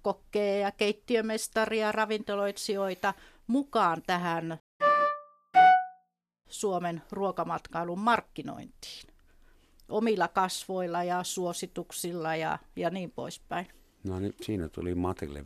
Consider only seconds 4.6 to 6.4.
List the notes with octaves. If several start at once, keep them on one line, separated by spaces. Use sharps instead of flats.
D5
F#5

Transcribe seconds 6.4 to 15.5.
Suomen ruokamatkailun markkinointiin omilla kasvoilla ja suosituksilla ja, ja niin poispäin. No niin, siinä tuli Matille